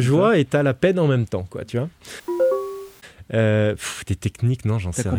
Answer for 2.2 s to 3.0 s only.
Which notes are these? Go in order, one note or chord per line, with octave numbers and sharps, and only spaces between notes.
F4
C5
G4